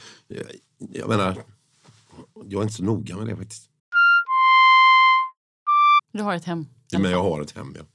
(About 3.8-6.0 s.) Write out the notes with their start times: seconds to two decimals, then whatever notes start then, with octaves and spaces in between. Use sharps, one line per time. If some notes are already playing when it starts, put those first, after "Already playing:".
3.94 F6
4.29 C6
5.69 D6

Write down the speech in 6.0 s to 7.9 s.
Du har ett hem? Men jag har ett hem, ja.